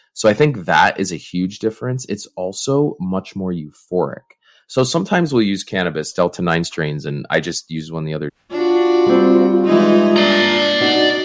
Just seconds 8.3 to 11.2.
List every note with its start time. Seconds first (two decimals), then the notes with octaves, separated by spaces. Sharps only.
8.51 D4 F4 F#4
9.06 G3 C4
9.65 E3 G#3 D#4
10.16 D4 D5 A#5
10.81 D#4 F#4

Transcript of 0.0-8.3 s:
So I think that is a huge difference. It's also much more euphoric. So sometimes we'll use cannabis Delta 9 strains and I just used one the other